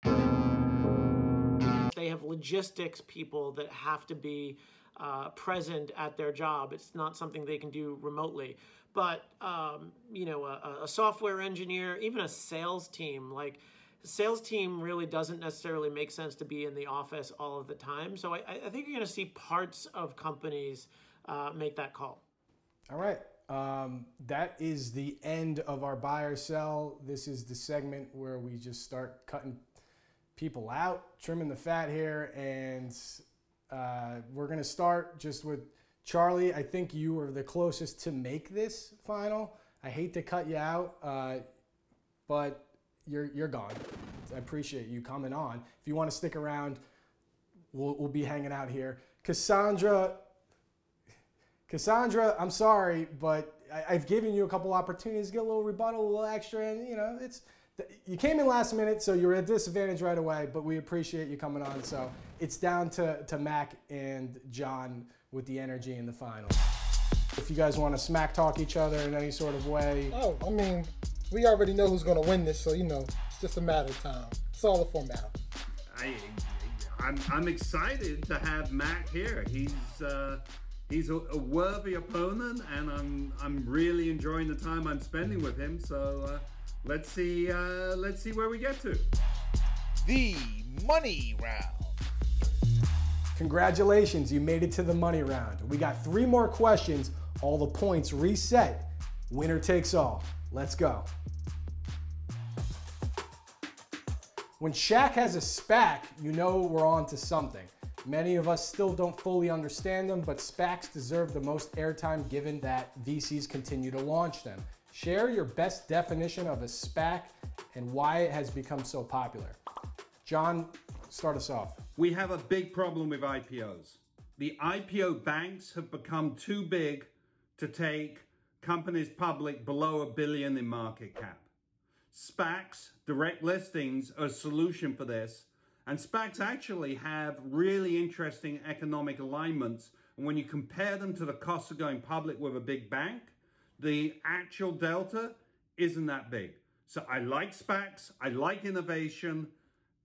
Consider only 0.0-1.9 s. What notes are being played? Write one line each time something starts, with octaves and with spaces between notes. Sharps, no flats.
F1 D#2 B2 D#3 G#3 C4
F1 D#2 D#3 G#3 C4
B2 D3 G3 A#3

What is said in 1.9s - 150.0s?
They have logistics people that have to be uh, present at their job. It's not something they can do remotely. But um, you know, a, a, software engineer, even a sales team, like sales team really doesn't necessarily make sense to be in the office all of the time. So I, I think you're going to see parts of companies uh, make that call. All right. Um, that is the end of our buy or sell. This is the segment where we just start cutting people out, trimming the fat here, and uh, we're going to start just with Charlie. I think you were the closest to make this final. I hate to cut you out, uh, but you're you're gone. I appreciate you coming on. If you want to stick around, we'll, we'll be hanging out here. Cassandra, Cassandra, I'm sorry, but I, have given you a couple opportunities to get a little rebuttal, a little extra, and you know it's you came in last minute, so you're at a disadvantage right away, but we appreciate you coming on. So it's down to, to Mac and John with the energy in the final. If you guys want to smack talk each other in any sort of way. Oh, I mean, we already know who's going to win this, so you know, it's just a matter of time. It's all a formality. I, I'm, I'm excited to have Mac here. He's uh, he's a, a, worthy opponent, and I'm I'm really enjoying the time I'm spending with him. So. Uh, let's see uh, let's see where we get to. The money round. Congratulations, you made it to the money round. We got three more questions, all the points reset. Winner takes all. Let's go. When Shaq has a SPAC, you know we're on to something. Many of us still don't fully understand them, but SPACs deserve the most airtime given that VCs continue to launch them. Share your best definition of a SPAC and why it has become so popular. John, start us off. We have a big problem with IPOs. The IPO banks have become too big to take companies public below a billion in market cap. SPACs, direct listings, are a solution for this. And SPACs actually have really interesting economic alignments. And when you compare them to the cost of going public with a big bank, the actual delta isn't that big. So I like SPACs, I like innovation.